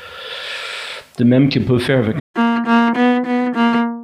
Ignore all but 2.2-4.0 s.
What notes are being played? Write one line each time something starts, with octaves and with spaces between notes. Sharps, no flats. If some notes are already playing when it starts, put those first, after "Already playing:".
A#3
A#3
B3
B3
A#3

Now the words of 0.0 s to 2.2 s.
de même qu'il peut faire avec